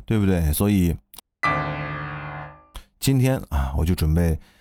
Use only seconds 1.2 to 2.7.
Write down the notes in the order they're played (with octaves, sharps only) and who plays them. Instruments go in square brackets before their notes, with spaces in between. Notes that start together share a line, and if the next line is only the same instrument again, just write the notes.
[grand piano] G#1 D2 D6 B6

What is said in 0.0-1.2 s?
对不对？所以